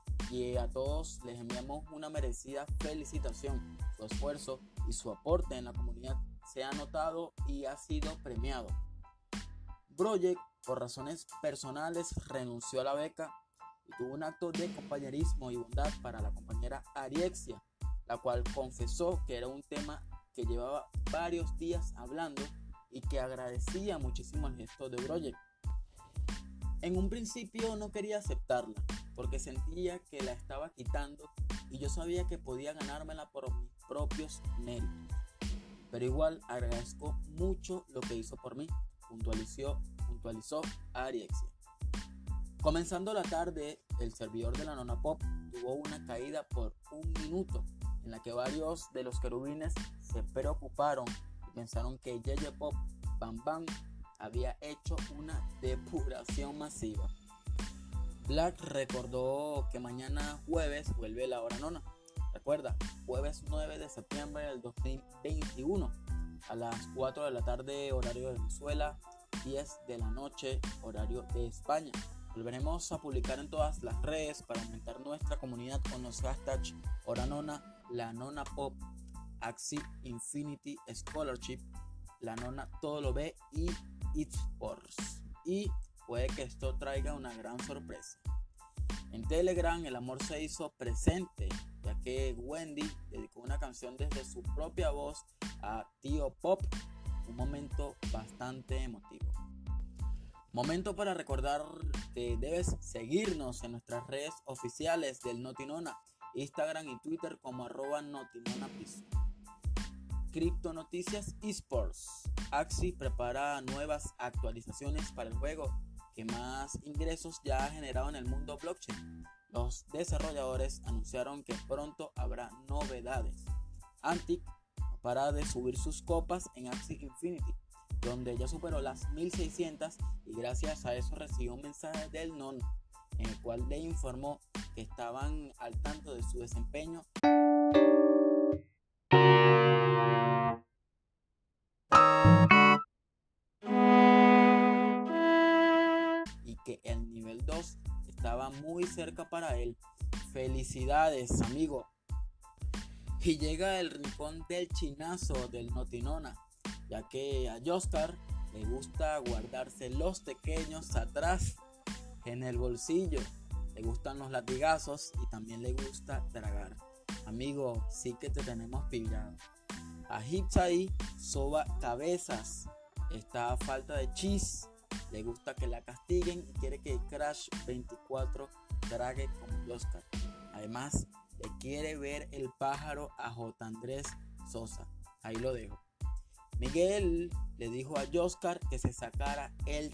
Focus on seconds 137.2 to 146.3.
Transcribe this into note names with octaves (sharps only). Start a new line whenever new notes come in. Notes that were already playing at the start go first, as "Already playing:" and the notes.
D4 D5 F#5
D4 D#4 G4 C#5 D5
A#2 C#3 F#4 A#4
D#3 C#5 A#5 D#6 E6
G#2 E3 F3
D3 G#3 F#4 B5
G#3 B3
E4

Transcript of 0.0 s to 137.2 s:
y a todos les enviamos una merecida felicitación. Su esfuerzo y su aporte en la comunidad se ha notado y ha sido premiado. Project, por razones personales, renunció a la beca y tuvo un acto de compañerismo y bondad para la compañera Ariexia, la cual confesó que era un tema que llevaba varios días hablando y que agradecía muchísimo el gesto de Project. En un principio no quería aceptarla, porque sentía que la estaba quitando y yo sabía que podía ganármela por mis propios méritos. Pero igual agradezco mucho lo que hizo por mí, puntualizó, puntualizó Ariexia. Comenzando la tarde, el servidor de la Nona Pop tuvo una caída por un minuto, en la que varios de los querubines se preocuparon y pensaron que Yeye Pop Bam Bam había hecho una depuración masiva. Black recordó que mañana jueves vuelve la hora nona. Recuerda, jueves 9 de septiembre del 2021 a las 4 de la tarde horario de Venezuela, 10 de la noche horario de España. Volveremos a publicar en todas las redes para aumentar nuestra comunidad con los hashtags Hora Nona, La Nona Pop, Axi Infinity Scholarship, La Nona Todo Lo Ve y It's Sports. Y puede que esto traiga una gran sorpresa. En Telegram el amor se hizo presente, ya que Wendy dedicó una canción desde su propia voz a Tío Pop, un momento bastante emotivo. Momento para recordar que debes seguirnos en nuestras redes oficiales del Notinona, Instagram y Twitter como arroba Piso. Cripto Noticias Esports. Axi prepara nuevas actualizaciones para el juego que más ingresos ya ha generado en el mundo blockchain. Los desarrolladores anunciaron que pronto habrá novedades. Antic para de subir sus copas en Axie Infinity. donde ya superó las 1600 y gracias a eso recibió un mensaje del non en el cual le informó que estaban al tanto de su desempeño